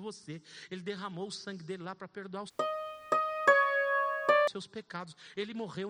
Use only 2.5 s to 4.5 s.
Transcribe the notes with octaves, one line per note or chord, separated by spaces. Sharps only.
D#5
D#5
C#5
D5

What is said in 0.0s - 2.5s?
você. Ele derramou o sangue dele lá para perdoar os